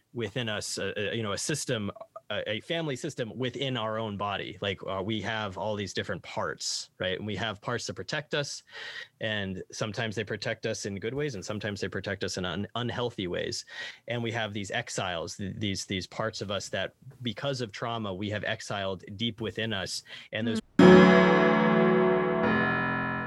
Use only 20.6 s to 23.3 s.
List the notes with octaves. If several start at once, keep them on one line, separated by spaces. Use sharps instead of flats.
D2 E3 F#3
F1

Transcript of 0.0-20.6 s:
within us, uh, uh you know, a system a, family system within our own body. Like uh, we have all these different parts, right? And we have parts that protect us, and sometimes they protect us in good ways, and sometimes they protect us in un- unhealthy ways. And we have these exiles, th- these these parts of us that, because of trauma, we have exiled deep within us, and those